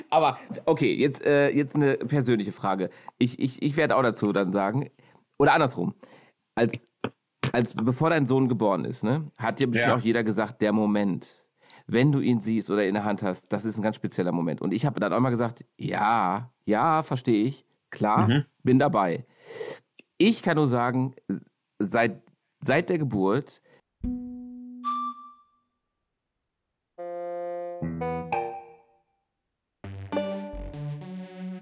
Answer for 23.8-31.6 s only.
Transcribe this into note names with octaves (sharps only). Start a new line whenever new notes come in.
B3
D6
F3
E2
B3
A#2 G5
G2
G3 D4 D5
F#1
D3
F#3